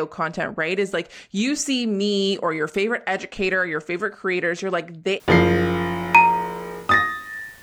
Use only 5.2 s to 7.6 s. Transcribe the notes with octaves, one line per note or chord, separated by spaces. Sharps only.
F#1 F3 C7
A#5
D#6 A6 A#6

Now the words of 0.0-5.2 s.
content, right? Is like you see me or your favorite educator, your favorite creators, you're like, they,